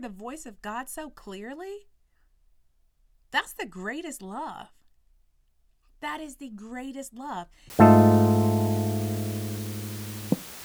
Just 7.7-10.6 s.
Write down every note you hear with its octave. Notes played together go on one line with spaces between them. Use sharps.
G#2 A3 F4 A4 D#5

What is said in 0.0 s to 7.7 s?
the voice of God so clearly, that's the greatest love. That is the greatest love.